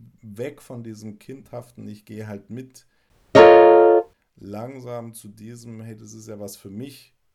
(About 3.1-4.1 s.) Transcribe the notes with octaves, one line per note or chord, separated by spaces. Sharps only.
F4 F#4 A4 A#4 C#5 D#5